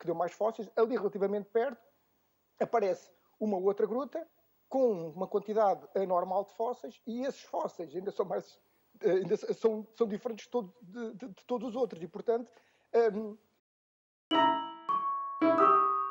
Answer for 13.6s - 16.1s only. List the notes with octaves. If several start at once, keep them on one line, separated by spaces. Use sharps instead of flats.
E4 E5 A#5 F#7
C#6
E4
G4 C#6 D#6 E6